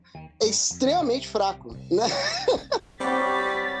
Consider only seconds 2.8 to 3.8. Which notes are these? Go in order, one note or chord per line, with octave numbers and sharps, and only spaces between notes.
G3 C4 G4 C#5 F#5 B5 A6 B6